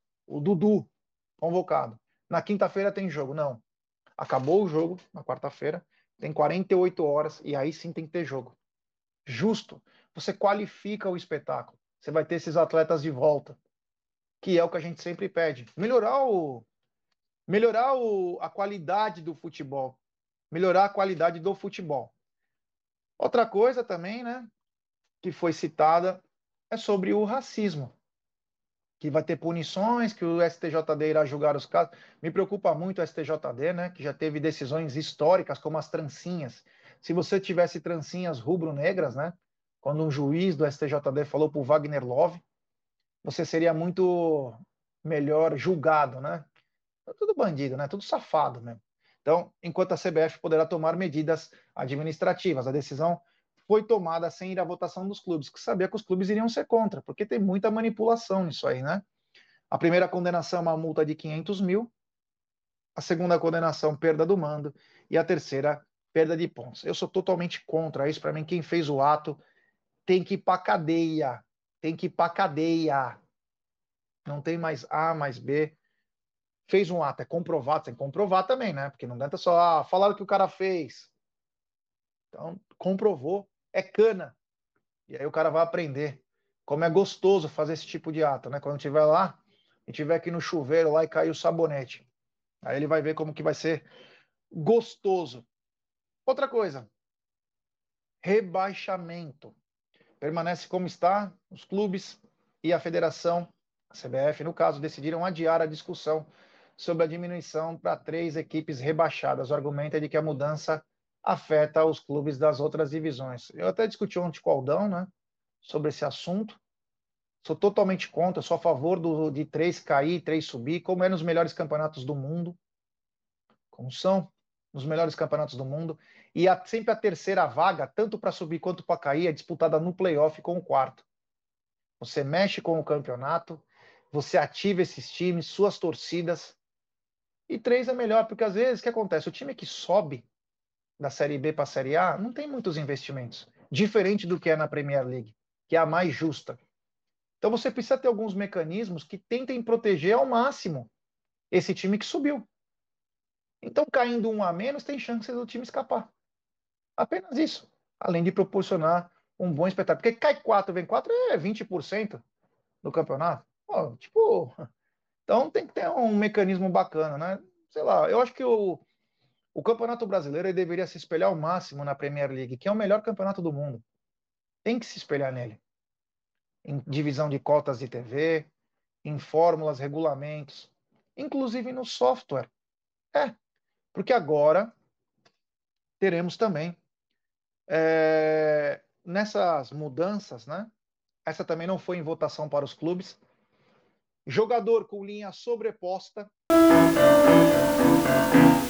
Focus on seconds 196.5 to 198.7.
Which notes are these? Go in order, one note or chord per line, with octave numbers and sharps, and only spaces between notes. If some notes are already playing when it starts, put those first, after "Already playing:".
Already playing: E4
F#2 E3
F#1 D4
F#2 E3
F#1
E2 C#3 E3
F#1
E2 C#3 E3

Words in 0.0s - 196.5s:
o Dudu convocado. Na quinta-feira tem jogo. Não. Acabou o jogo na quarta-feira, tem 48 horas e aí sim tem que ter jogo. Justo. Você qualifica o espetáculo. Você vai ter esses atletas de volta, que é o que a gente sempre pede. Melhorar o melhorar o, a qualidade do futebol, melhorar a qualidade do futebol. Outra coisa também, né, que foi citada é sobre o racismo que vai ter punições, que o STJD irá julgar os casos. Me preocupa muito o STJD, né, que já teve decisões históricas como as trancinhas. Se você tivesse trancinhas rubro-negras, né, quando um juiz do STJD falou para o Wagner Love, você seria muito melhor julgado, né? É tudo bandido, né? Tudo safado mesmo. Então, enquanto a CBF poderá tomar medidas administrativas, a decisão foi tomada sem ir à votação dos clubes, que sabia que os clubes iriam ser contra, porque tem muita manipulação nisso aí, né? A primeira condenação é uma multa de 500 mil, a segunda condenação, perda do mando, e a terceira, perda de pontos. Eu sou totalmente contra isso. Para mim, quem fez o ato tem que ir para cadeia. Tem que ir para cadeia. Não tem mais A mais B. Fez um ato, é comprovado, tem que comprovar também, né? Porque não adianta só ah, falar o que o cara fez. Então, comprovou, é cana. E aí o cara vai aprender como é gostoso fazer esse tipo de ato, né? Quando tiver lá, e tiver aqui no chuveiro lá e cair o sabonete. Aí ele vai ver como que vai ser gostoso. Outra coisa, rebaixamento. Permanece como está, os clubes e a federação, a CBF, no caso, decidiram adiar a discussão sobre a diminuição para três equipes rebaixadas. O argumento é de que a mudança afeta os clubes das outras divisões. Eu até discuti ontem com o Aldão, né, sobre esse assunto. Sou totalmente contra, sou a favor do, de três cair, três subir, como é nos melhores campeonatos do mundo, como são nos melhores campeonatos do mundo, e a, sempre a terceira vaga, tanto para subir quanto para cair, é disputada no playoff com o quarto. Você mexe com o campeonato, você ativa esses times, suas torcidas, e três é melhor, porque às vezes o que acontece? O time que sobe da Série B para a Série A não tem muitos investimentos, diferente do que é na Premier League, que é a mais justa. Então você precisa ter alguns mecanismos que tentem proteger ao máximo esse time que subiu. Então, caindo um a menos, tem chance do time escapar. Apenas isso. além de proporcionar um bom espetáculo. Porque cai 4, vem 4 é 20% do campeonato. Pô, tipo, então tem que ter um mecanismo bacana, né? Sei lá, eu acho que o, o Campeonato Brasileiro deveria se espelhar ao máximo na Premier League, que é o melhor campeonato do mundo. Tem que se espelhar nele. Em divisão de cotas de TV, em fórmulas, regulamentos, inclusive no software. É, porque agora teremos também é, nessas mudanças, né? Essa também não foi em votação para os clubes. Jogador com linha sobreposta